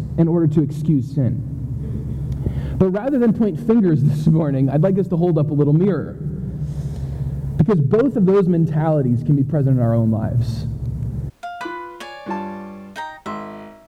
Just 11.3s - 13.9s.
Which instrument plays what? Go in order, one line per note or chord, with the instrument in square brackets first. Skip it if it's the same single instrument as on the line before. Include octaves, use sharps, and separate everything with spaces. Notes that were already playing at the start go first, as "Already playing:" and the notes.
[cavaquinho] F5
[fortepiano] F4 F#6 [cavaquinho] B4 B5 D6
[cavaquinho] C#5 D5 G#5
[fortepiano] G2 F4 A5
[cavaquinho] D#4 G5 A#5
[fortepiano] G#1 C6 [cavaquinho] E5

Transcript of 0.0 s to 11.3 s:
in order to excuse sin. But rather than point fingers this morning, I'd like us to hold up a little mirror. Because both of those mentalities can be present in our own lives.